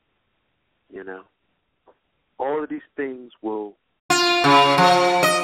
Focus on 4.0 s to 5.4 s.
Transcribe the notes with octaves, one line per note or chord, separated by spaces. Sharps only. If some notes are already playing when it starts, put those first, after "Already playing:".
F4
C#3
F3
D#5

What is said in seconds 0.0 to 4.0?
You know, all of these things will